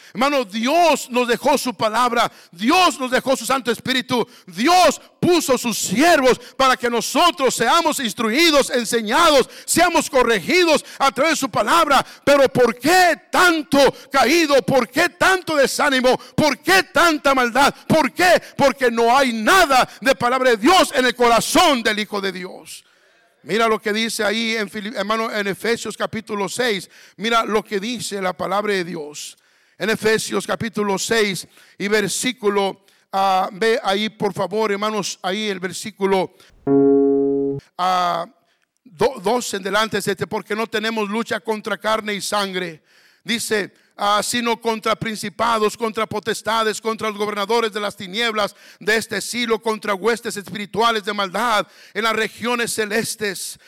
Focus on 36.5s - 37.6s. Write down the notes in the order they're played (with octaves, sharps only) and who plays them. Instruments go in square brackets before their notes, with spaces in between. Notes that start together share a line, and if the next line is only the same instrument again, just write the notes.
[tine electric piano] C#3